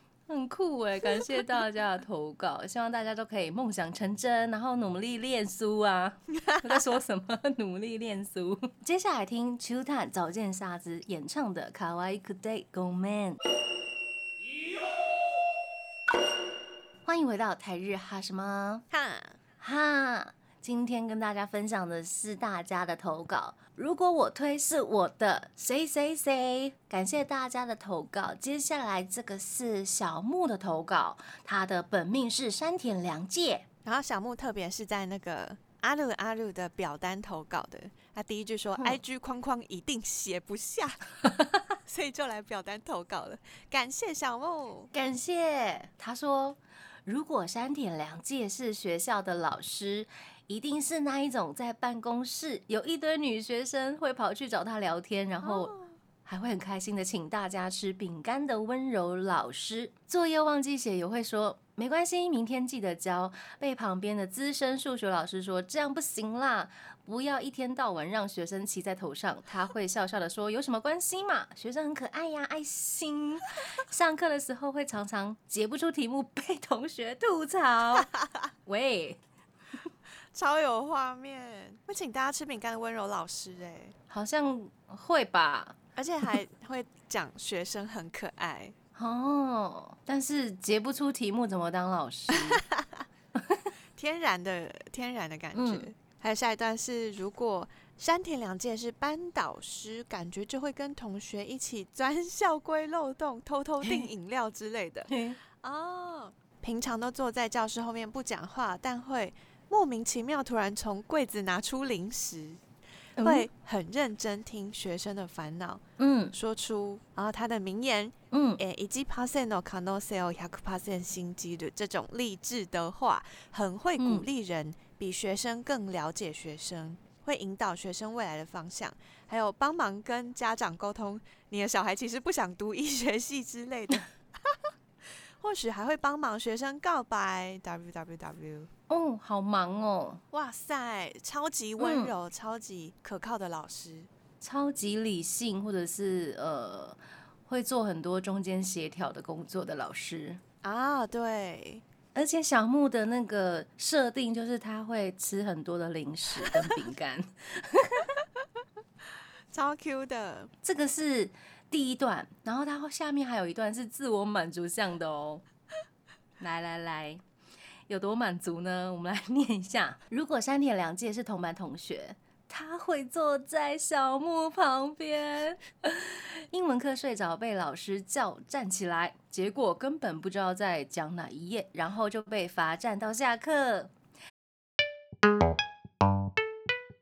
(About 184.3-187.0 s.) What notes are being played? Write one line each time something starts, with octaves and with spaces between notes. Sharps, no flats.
D5
G#3
E2
G#5
G2
A4
B4